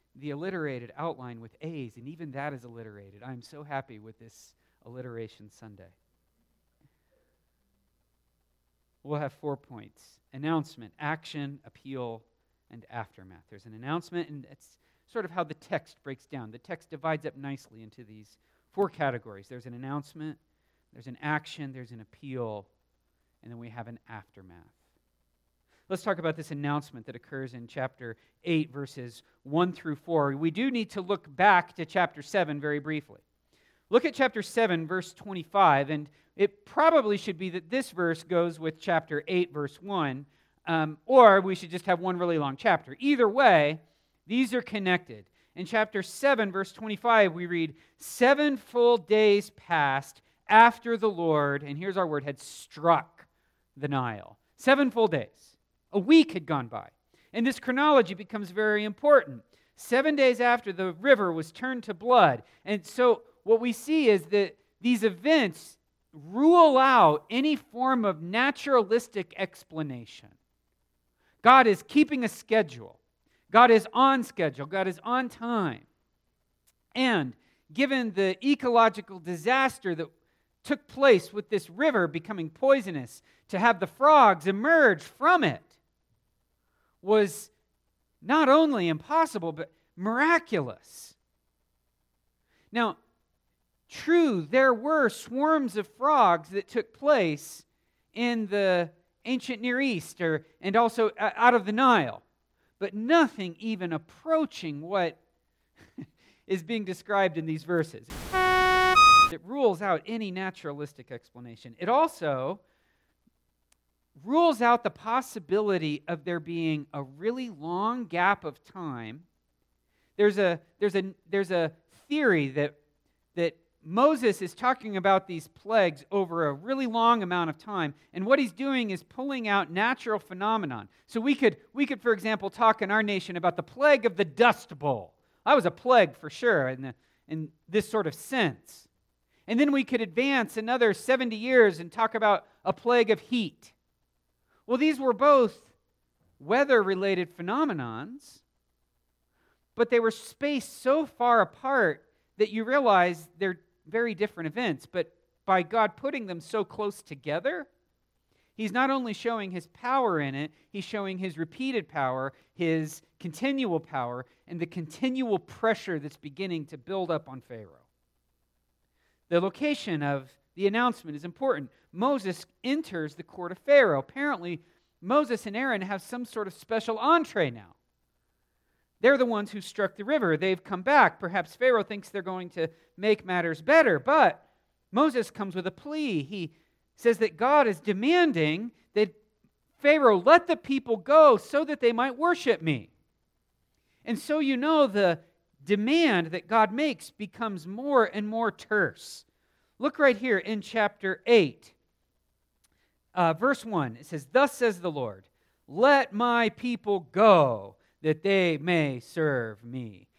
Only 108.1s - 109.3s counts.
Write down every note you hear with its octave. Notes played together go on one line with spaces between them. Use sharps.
F#4
D#6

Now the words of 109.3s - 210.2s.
It rules out any naturalistic explanation. It also rules out the possibility of there being a really long gap of time. There's a, there's a, there's a theory that, that Moses is talking about these plagues over a really long amount of time, and what he's doing is pulling out natural phenomenon. So we could, we could, for example, talk in our nation about the plague of the Dust Bowl. That was a plague for sure in, the, in this sort of sense. And then we could advance another 70 years and talk about a plague of heat. Well, these were both weather related phenomenons, but they were spaced so far apart that you realize they're very different events. But by God putting them so close together, He's not only showing his power in it, he's showing his repeated power, his continual power, and the continual pressure that's beginning to build up on Pharaoh. The location of the announcement is important. Moses enters the court of Pharaoh. Apparently, Moses and Aaron have some sort of special entree now. They're the ones who struck the river. They've come back. Perhaps Pharaoh thinks they're going to make matters better, but Moses comes with a plea. He says that God is demanding that Pharaoh let the people go so that they might worship me. And so you know the demand that God makes becomes more and more terse. Look right here in chapter 8, uh, verse 1. It says, Thus says the Lord, let my people go that they may serve me.